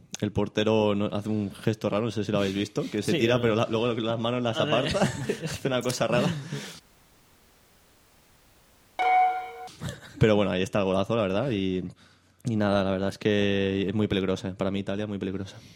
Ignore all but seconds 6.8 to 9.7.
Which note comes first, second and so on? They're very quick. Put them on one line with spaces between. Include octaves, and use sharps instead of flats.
F#5 A#4 C6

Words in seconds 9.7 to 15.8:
Pero bueno, ahí está el golazo, la verdad, y, y nada, la verdad es que es muy peligrosa, para mí Italia es muy peligrosa.